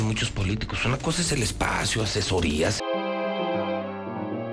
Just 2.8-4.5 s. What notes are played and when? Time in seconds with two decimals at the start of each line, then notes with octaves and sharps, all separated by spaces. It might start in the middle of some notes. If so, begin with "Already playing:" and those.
Already playing: E4 G#4 C5 G5
2.93 G3
3.24 G3
3.39 F3
3.54 G2
3.85 C4 G4 C#5 E5
4.06 A#2
4.16 G#2
4.31 A#2